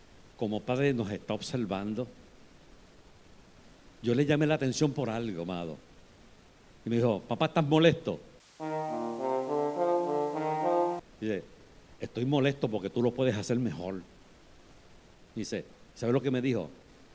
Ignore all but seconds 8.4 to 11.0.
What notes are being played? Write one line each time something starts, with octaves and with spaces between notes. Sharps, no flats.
D#3
A#2
C3
D3
F3
D3
D#3
F3